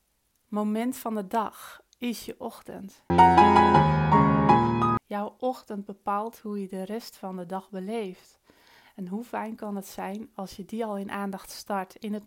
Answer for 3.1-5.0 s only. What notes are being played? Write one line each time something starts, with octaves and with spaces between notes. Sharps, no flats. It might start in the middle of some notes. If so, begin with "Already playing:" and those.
Already playing: F2
F#5 A#5
F3 G#3 G#5 B5
G#5 B5
D#2 G#5 B5
C#3 G#3 A#5 C#6
A#2 G#5 B5
D#6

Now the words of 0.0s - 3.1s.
moment van de dag is je ochtend.